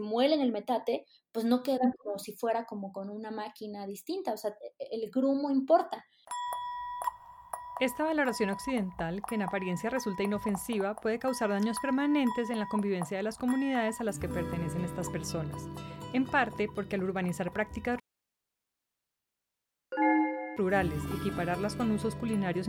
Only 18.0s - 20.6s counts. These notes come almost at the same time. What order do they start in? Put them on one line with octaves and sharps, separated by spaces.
C5 D#4 F#5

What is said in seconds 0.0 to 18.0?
muele en el metate, pues no queda como si fuera como con una máquina distinta, o sea, el grumo importa. Esta valoración occidental, que en apariencia resulta inofensiva, puede causar daños permanentes en la convivencia de las comunidades a las que pertenecen estas personas, en parte porque al urbanizar prácticas